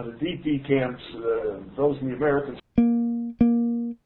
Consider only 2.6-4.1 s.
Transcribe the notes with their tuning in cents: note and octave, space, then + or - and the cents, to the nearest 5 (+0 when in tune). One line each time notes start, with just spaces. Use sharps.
A#3 +15
A#3 +15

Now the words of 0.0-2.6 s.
the DP camps, uh, those in the American